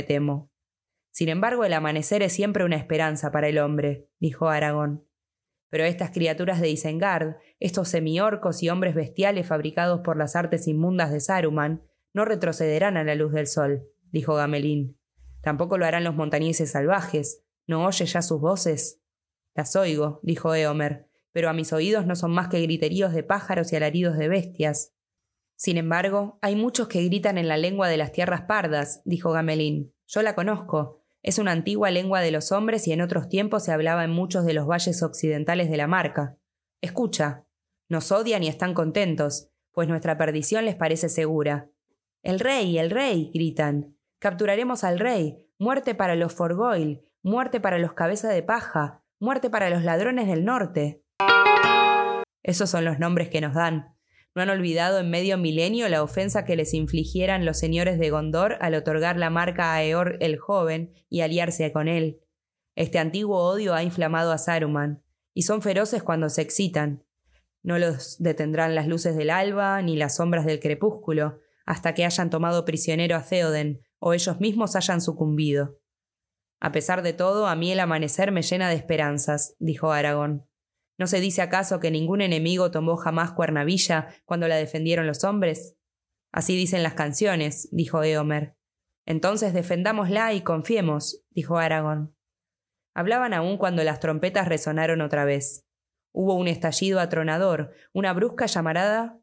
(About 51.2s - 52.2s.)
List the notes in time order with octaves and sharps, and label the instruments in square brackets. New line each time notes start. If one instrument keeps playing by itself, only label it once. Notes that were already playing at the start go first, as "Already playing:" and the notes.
Already playing: [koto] G3
[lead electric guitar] A#4
G#4
A#4
[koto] A#3 [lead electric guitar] G#4